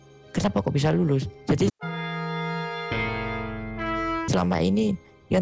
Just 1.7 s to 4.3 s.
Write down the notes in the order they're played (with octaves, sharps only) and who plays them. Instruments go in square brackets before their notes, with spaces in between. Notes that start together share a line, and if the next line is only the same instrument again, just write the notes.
[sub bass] E3 [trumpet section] G#4 A#4 F5
[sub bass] F1 [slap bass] A2
[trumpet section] E4